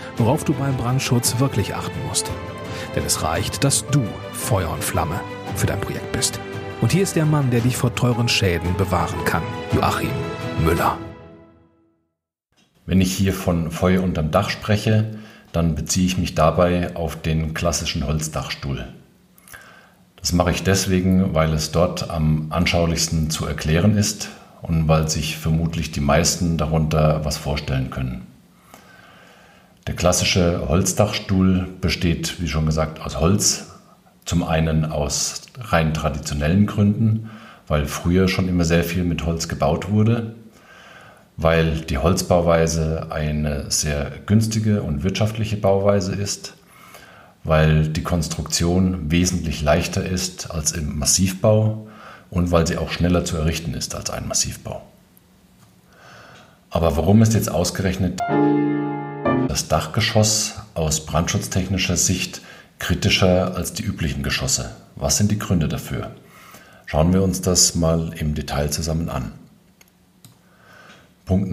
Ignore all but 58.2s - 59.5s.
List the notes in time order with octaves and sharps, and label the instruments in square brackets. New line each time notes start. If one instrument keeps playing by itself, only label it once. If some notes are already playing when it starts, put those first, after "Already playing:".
Already playing: [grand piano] F5
[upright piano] D3 G#3 D4 F4 G#4
[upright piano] C3 D#3 A#3 F4 G#4 [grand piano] D5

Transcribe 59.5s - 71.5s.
das Dachgeschoss aus brandschutztechnischer Sicht kritischer als die üblichen Geschosse? Was sind die Gründe dafür? Schauen wir uns das mal im Detail zusammen an. Punkt